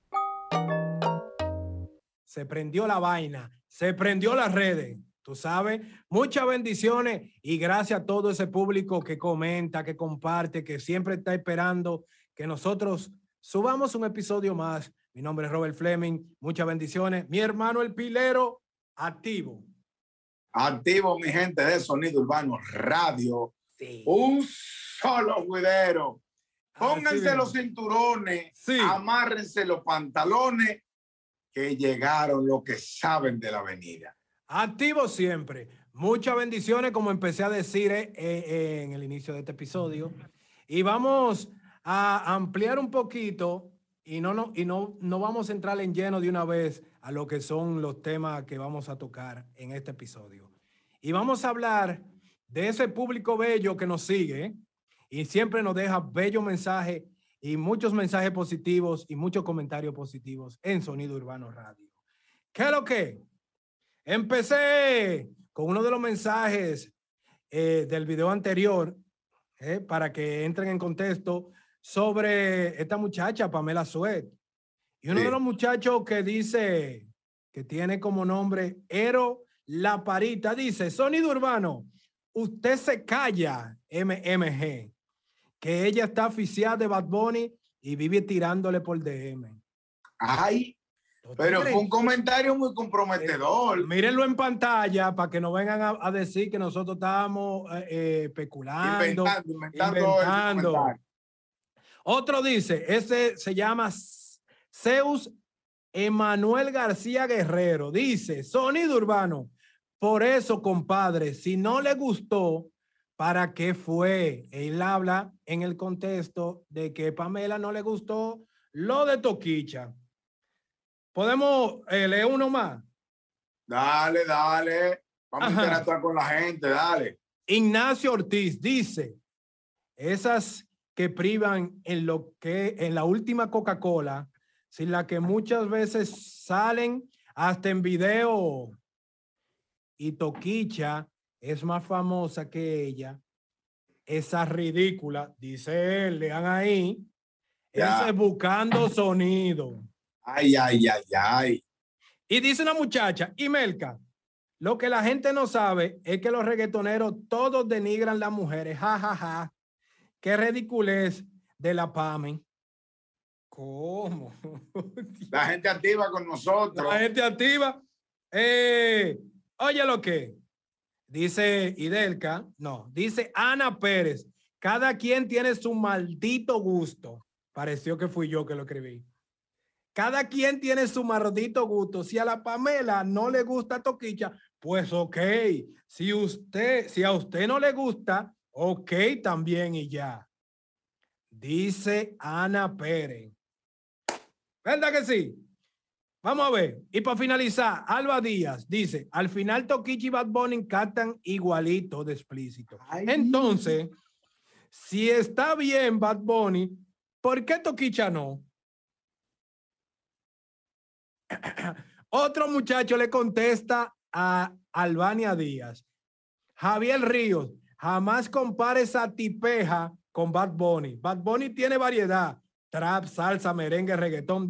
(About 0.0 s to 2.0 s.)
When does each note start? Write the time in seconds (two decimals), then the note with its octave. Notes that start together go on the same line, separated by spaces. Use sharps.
0.12 G4 G5 D#6
0.51 E3 D4 A#4 F#5
0.68 G4 D#5 A#5
1.02 A3 G4 B4 C#5 D#5 A#5
1.39 F2 D#4